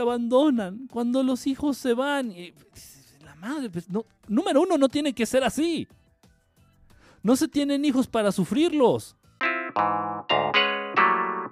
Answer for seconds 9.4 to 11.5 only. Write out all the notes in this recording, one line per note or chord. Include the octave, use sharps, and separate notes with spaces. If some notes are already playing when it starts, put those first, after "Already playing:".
C4 E4 F4
G#2 E3
D2 G#2 F5 A#5
G#3 C#4 G#4 B4 C#5 F#5
F#3 G3 A3 A#3 E4 A4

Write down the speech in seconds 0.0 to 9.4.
abandonan, cuando los hijos se van. la madre, pues, no, número uno, no tiene que ser así. No se tienen hijos para sufrirlos.